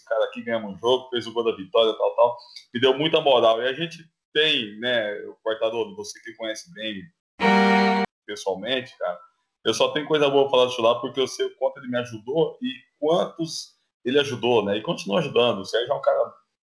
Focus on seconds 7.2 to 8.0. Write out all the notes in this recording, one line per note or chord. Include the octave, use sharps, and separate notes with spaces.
G3 A#3 F#4